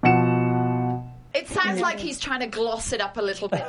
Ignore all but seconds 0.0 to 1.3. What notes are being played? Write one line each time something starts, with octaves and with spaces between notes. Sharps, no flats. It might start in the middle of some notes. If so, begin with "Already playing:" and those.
B2 F3 F#5 C#7 E7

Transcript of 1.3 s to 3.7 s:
It sounds like he's trying to gloss it up a little bit more.